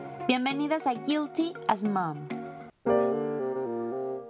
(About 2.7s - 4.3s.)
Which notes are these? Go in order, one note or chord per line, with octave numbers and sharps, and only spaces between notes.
C3 A#3 G4 D5
D3
C3
C3
A#2
C3